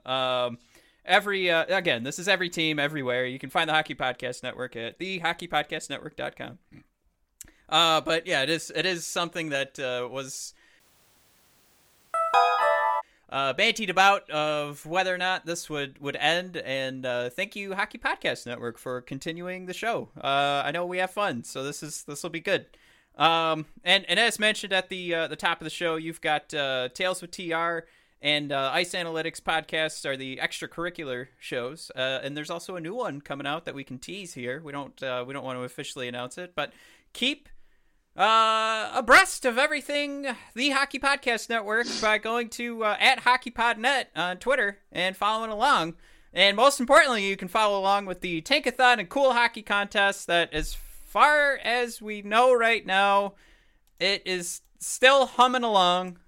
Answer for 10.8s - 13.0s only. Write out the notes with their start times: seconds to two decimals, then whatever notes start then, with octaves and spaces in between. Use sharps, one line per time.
12.14 E5
12.34 B4 F5 G5 G#5 D#6 G#6
12.58 D5 E5 A5 B5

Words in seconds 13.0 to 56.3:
uh, bantied about of whether or not this would would end. And uh, thank you, Hockey Podcast Network, for continuing the show. Uh, I know we have fun, so this is this will be good. Um, and and as mentioned at the uh, the top of the show, you've got uh, Tales with TR and uh, Ice Analytics podcasts are the extracurricular shows. Uh, and there's also a new one coming out that we can tease here. We don't uh, we don't want to officially announce it, but keep uh, abreast of everything the Hockey Podcast Network by going to uh, at HockeyPodNet on Twitter and following along. And most importantly, you can follow along with the Tankathon and Cool Hockey contest that, as far as we know right now, it is still humming along.